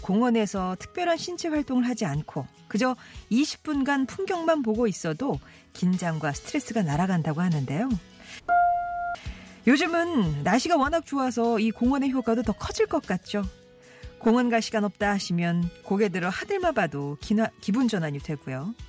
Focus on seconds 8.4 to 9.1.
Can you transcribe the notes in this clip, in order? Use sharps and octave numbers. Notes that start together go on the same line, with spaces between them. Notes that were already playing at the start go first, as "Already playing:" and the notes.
F5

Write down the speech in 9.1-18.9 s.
요즘은 날씨가 워낙 좋아서 이 공원의 효과도 더 커질 것 같죠. 공원 갈 시간 없다 하시면 고개 들어 하늘만 봐도 기나, 기분 전환이 되고요.